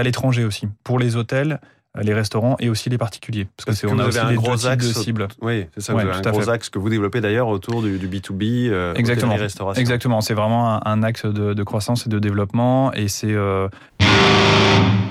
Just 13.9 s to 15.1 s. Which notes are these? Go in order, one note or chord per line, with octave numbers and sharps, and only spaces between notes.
G#2 C3